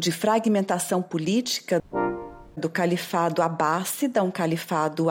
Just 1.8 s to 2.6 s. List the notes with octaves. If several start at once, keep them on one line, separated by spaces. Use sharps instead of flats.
C3 G3 D4 F4 A#4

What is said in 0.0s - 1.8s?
de fragmentação política